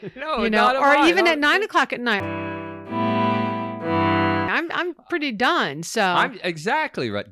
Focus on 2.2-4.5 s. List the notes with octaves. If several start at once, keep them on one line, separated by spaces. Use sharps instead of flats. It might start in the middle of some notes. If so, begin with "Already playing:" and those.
Already playing: G2 E3 G3
A2 G3 B3 E4 G4
G2 E3 B3